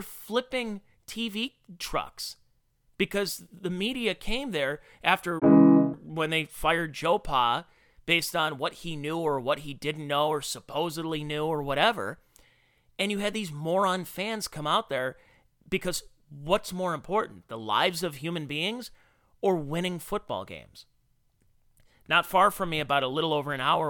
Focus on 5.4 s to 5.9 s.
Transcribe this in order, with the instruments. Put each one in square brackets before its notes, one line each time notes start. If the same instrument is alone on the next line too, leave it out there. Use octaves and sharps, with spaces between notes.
[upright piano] C#3 E3 G#3